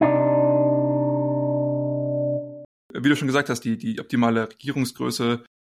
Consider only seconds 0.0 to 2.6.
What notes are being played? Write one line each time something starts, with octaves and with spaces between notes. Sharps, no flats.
C3 D4 D#4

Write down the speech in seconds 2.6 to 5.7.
wie du schon gesagt hast, die, die optimale Regierungsgröße